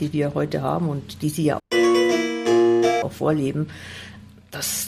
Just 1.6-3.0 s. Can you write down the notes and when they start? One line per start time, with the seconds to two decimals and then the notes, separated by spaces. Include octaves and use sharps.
1.72 A#2 B4
1.83 C#5
1.95 B4
2.09 A#3 E4
2.46 A#2 G#4
2.83 A#3 E4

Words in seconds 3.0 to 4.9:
auch vorleben, das,